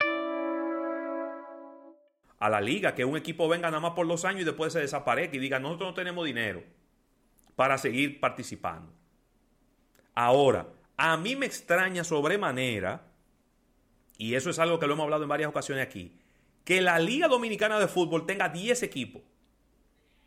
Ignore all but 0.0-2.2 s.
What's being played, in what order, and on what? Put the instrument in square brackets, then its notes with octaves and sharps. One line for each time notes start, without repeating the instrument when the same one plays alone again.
[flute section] C#4 E4 [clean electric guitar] D5